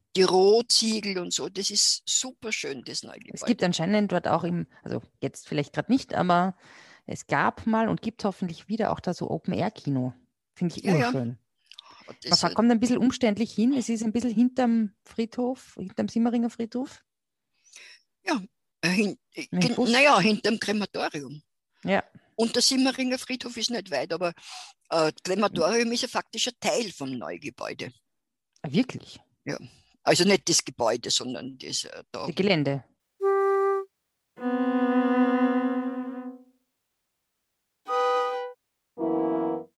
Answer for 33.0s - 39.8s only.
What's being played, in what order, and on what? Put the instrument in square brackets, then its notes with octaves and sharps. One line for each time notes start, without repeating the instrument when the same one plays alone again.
[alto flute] G4
[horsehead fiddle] B3 C4
[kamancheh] B4 G5 [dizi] D#6
[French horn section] F#2 E3 A#3 B3 E4